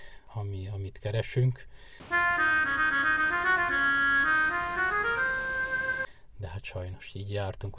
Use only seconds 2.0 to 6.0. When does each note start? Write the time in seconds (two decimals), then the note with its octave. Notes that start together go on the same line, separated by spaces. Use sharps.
2.12 F4
2.38 D#4
2.65 C#4
2.77 D#4
2.91 C#4
3.04 D#4
3.18 D#4
3.31 F4
3.44 F#4
3.57 F4
3.70 C#4
4.24 D#4
4.51 F4
4.77 F#4
4.91 G#4
5.04 A#4
5.18 C5